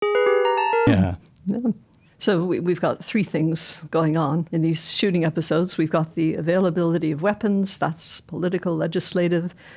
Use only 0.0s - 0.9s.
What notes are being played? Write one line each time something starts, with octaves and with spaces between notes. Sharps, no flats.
G#4
B4
G4
A#5
A5
A#4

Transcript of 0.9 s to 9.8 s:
yeah. yeah. So we, have got three things going on in these shooting episodes. We've got the availability of weapons, that's political, legislative.